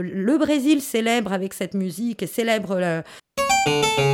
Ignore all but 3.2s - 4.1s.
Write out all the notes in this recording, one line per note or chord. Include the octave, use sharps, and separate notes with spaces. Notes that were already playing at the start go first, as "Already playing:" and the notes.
C#5
G5
D3
A4
C#3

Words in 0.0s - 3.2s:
le Brésil célèbre avec cette musique et célèbre